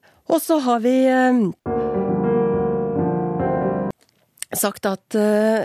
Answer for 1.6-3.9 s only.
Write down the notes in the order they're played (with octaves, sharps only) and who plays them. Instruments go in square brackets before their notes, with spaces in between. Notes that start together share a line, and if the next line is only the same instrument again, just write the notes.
[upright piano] D2 A#3
G3
D3 F3
A#3
D2
D3 F3
D2 C3 C4
G3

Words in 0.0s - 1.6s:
Og så har vi